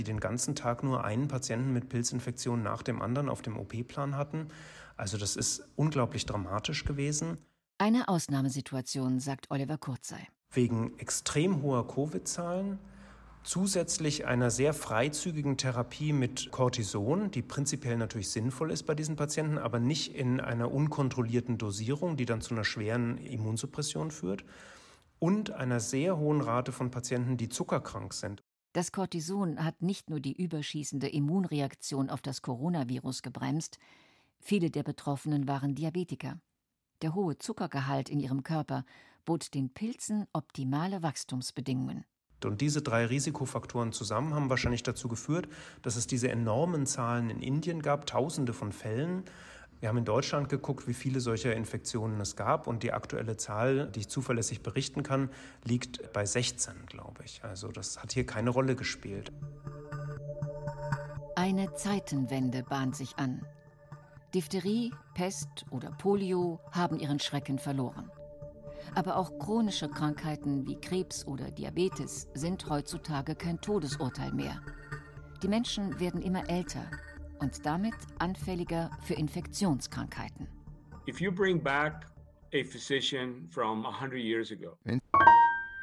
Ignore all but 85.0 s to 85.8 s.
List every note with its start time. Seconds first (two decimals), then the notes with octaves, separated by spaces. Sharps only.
85.14 C#6
85.20 G6
85.27 A#5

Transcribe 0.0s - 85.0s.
den ganzen Tag nur einen Patienten mit Pilzinfektion nach dem anderen auf dem OP-Plan hatten. Also das ist unglaublich dramatisch gewesen. Eine Ausnahmesituation, sagt Oliver Kurzei. Wegen extrem hoher Covid-Zahlen, zusätzlich einer sehr freizügigen Therapie mit Cortison, die prinzipiell natürlich sinnvoll ist bei diesen Patienten, aber nicht in einer unkontrollierten Dosierung, die dann zu einer schweren Immunsuppression führt, und einer sehr hohen Rate von Patienten, die zuckerkrank sind. Das Cortison hat nicht nur die überschießende Immunreaktion auf das Coronavirus gebremst, viele der Betroffenen waren Diabetiker. Der hohe Zuckergehalt in ihrem Körper bot den Pilzen optimale Wachstumsbedingungen. Und diese drei Risikofaktoren zusammen haben wahrscheinlich dazu geführt, dass es diese enormen Zahlen in Indien gab, Tausende von Fällen. Wir haben in Deutschland geguckt, wie viele solcher Infektionen es gab und die aktuelle Zahl, die ich zuverlässig berichten kann, liegt bei 16, glaube ich. Also das hat hier keine Rolle gespielt. Eine Zeitenwende bahnt sich an. Diphtherie, Pest oder Polio haben ihren Schrecken verloren. Aber auch chronische Krankheiten wie Krebs oder Diabetes sind heutzutage kein Todesurteil mehr. Die Menschen werden immer älter und damit anfälliger für Infektionskrankheiten. If you bring back wenn